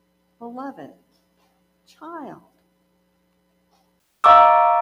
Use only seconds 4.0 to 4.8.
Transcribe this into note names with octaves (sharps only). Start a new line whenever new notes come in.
D#5 F5 A#5 C#6 D6 E6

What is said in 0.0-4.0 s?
Beloved, child.